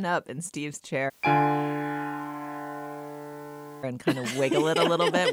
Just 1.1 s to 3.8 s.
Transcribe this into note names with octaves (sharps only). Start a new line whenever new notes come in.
D3 F4 G#5 D7